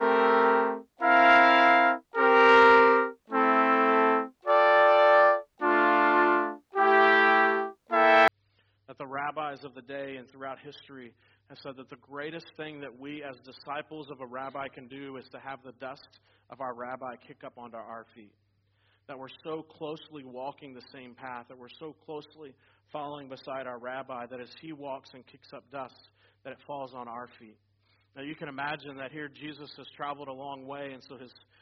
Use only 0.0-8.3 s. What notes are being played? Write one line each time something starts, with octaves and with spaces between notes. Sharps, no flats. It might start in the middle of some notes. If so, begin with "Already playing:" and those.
Already playing: A3 C4 G4 A#4
C4 E4 A#4 F5
C4 G4 A#4
A3 C4 E4 A4
F4 A4 D5 G5
A3 D4 F4
A3 E4 G4
A#3 E4 A4 E5 G5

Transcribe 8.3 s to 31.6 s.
That the rabbis of the day and throughout history have said that the greatest thing that we as disciples of a rabbi can do is to have the dust of our rabbi kick up onto our feet that we're so closely walking the same path, that we're so closely following beside our rabbi, that as he walks and kicks up dust, that it falls on our feet. Now you can imagine that here Jesus has traveled a long way, and so his